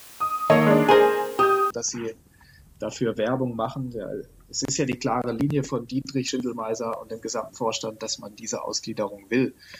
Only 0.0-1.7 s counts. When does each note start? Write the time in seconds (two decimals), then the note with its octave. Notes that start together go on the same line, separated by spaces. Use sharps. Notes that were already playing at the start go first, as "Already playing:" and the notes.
0.20 D#6
0.50 D#3 A#3 A4 C#5 D#5
0.66 G#3 D4
0.89 G#4 A#4 C5 G#5
1.39 G4 D#6 G6